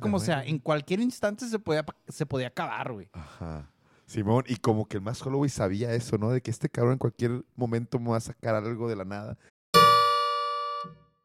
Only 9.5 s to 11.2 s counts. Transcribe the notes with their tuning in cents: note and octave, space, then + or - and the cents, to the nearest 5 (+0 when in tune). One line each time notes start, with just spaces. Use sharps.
A#4 +45 D5 -20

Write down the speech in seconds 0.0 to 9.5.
Como o sea, en cualquier instante se podía, se podía acabar, güey. Ajá. Simón, y como que el más Holloway sabía eso, ¿no? De que este cabrón en cualquier momento me va a sacar algo de la nada